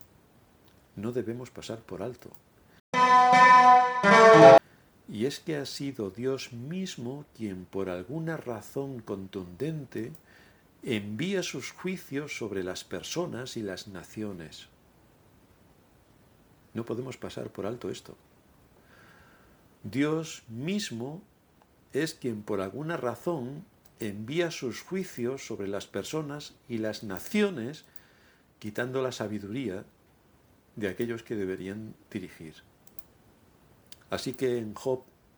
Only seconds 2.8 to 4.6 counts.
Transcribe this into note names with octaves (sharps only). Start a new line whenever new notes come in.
B3
B3
G3
A3
D#3
C3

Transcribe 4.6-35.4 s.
y es que ha sido Dios mismo quien por alguna razón contundente envía sus juicios sobre las personas y las naciones. No podemos pasar por alto esto. Dios mismo es quien por alguna razón envía sus juicios sobre las personas y las naciones, quitando la sabiduría de aquellos que deberían dirigir. Así que en Job,